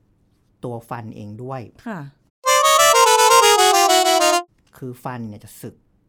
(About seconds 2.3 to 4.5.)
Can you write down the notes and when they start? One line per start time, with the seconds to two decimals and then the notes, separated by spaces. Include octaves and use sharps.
2.46 C5 D5
2.63 C#5 D#5
2.78 D5 E5
2.94 A#4 C5
3.06 A4 B4
3.17 A4 B4
3.29 A#4 C5
3.41 G#4 A#4
3.57 F#4 G#4
3.73 F4 G4
3.88 E4 F#4
4.04 E4 F#4
4.19 D#4 F4
4.32 F4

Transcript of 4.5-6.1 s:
คือฟันเนี่ยจะสึก